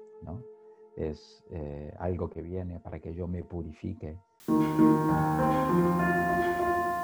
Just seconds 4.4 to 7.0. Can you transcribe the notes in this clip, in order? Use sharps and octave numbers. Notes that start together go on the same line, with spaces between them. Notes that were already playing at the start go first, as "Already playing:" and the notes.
D#3
D#3
D#2
C4
F3
F4
F4
F4